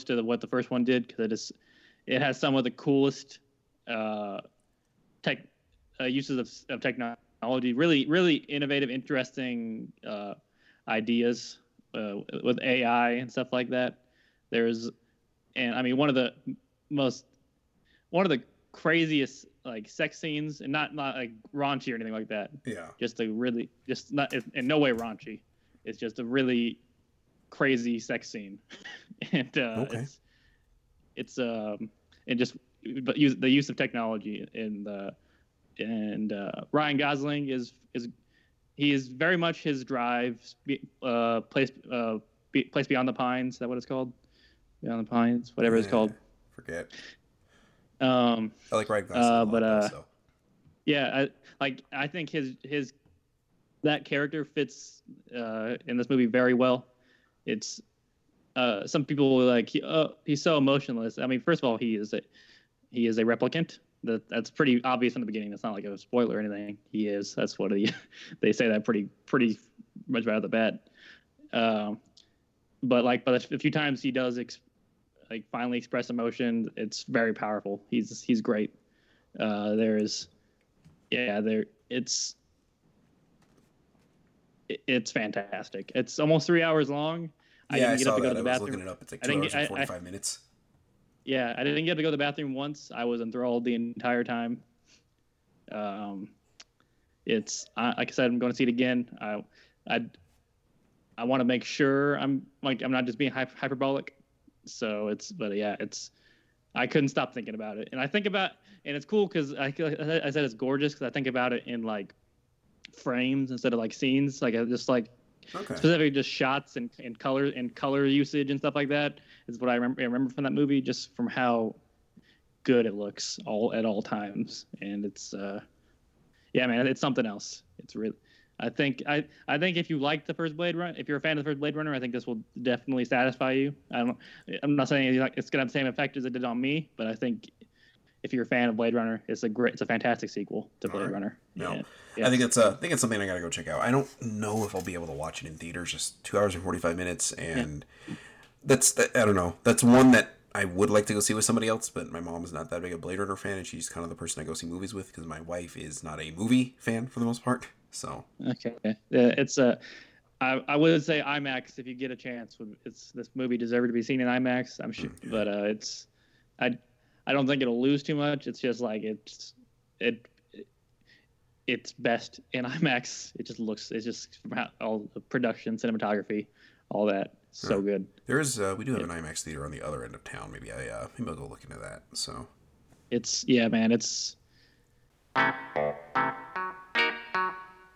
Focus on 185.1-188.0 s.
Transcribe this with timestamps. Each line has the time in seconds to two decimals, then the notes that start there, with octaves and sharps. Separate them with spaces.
185.36 C3 E3 A3 C#4
185.76 D2
186.15 C3 E3 A3 C#4
186.56 F#3
186.95 A#3 D#4 F#4 A#4
187.35 F#3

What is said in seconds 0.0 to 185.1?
to the, what the first one did because it is it has some of the coolest uh, tech uh, uses of, of technology. Really, really innovative, interesting uh, ideas uh, with AI and stuff like that. There's, and I mean, one of the most, one of the craziest like sex scenes, and not not like raunchy or anything like that. yeah. Just a really, just not in no way raunchy. It's just a really crazy sex scene, and uh, Okay. it's it's um and just but use the use of technology in the and uh, Ryan Gosling is is he is very much his drive uh place uh be, place beyond the pines is that what it's called beyond the pines whatever it's called Forget. um I like Ryan Gosling. Uh, but, uh, also. yeah I, like I think his his that character fits uh in this movie very well it's uh some people were like uh, he's so emotionless I mean first of all he is a he is a replicant that that's pretty obvious from the beginning. That's not like a spoiler or anything. He is. That's what he, they say that pretty pretty much right out of the bat. Um, but like, but a few times he does ex- like finally express emotion. It's very powerful. He's he's great. Uh, there's, yeah, there. It's it's fantastic. It's almost three hours long. I yeah, I didn't get saw up to go that. to I the was bathroom. looking it up. It's like two hours get- and I- I- forty-five minutes. Yeah, I didn't get to go to the bathroom once. I was enthralled the entire time. Um, it's I, like I said, I'm going to see it again. I, I, I want to make sure I'm like I'm not just being hyper, hyperbolic. So it's, but yeah, it's. I couldn't stop thinking about it, and I think about, and it's cool because I, I said it's gorgeous because I think about it in like frames instead of like scenes. Like I just like Okay. specifically just shots and, and color and color usage and stuff like that is what I remember, I remember from that movie just from how good it looks all at all times. And it's uh yeah man it's something else. It's really I think I I think if you like the first Blade Runner if you're a fan of the first Blade Runner I think this will definitely satisfy you. I don't I'm not saying it's gonna have the same effect as it did on me but I think if you're a fan of Blade Runner it's a great it's a fantastic sequel to Blade Alright. Runner No. And- I think it's uh, I think it's something I gotta go check out. I don't know if I'll be able to watch it in theaters. Just two hours and forty five minutes, and that's that, I don't know. That's one that I would like to go see with somebody else, but my mom is not that big a Blade Runner fan, and she's kind of the person I go see movies with because my wife is not a movie fan for the most part. So Okay. Yeah, it's a. I, I would say IMAX if you get a chance. It's this movie deserved to be seen in IMAX. I'm sure, but uh, it's. I. I don't think it'll lose too much. It's just like it's. It. It's best in IMAX. It just looks. It's just all the production, cinematography, all that. So good. there is uh, we do have an IMAX theater on the other end of town. Maybe I uh, maybe I'll go look into that. So It's yeah, man. It's.